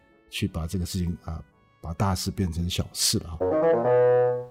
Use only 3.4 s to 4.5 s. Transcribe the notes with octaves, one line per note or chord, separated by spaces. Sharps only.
F#2
D#3
E3
A#2
B2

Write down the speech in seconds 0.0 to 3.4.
去把这个事情啊把大事变成小事了。